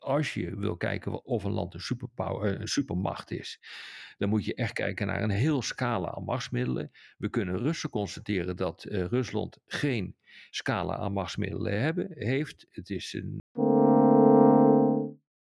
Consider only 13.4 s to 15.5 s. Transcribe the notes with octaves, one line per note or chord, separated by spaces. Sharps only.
D3 A3 A#3 C4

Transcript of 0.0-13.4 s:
als je wil kijken of een land een, superpower, een supermacht is, dan moet je echt kijken naar een heel scala aan machtsmiddelen. We kunnen rustig constateren dat Rusland geen scala aan machtsmiddelen hebben, heeft. Het is, een,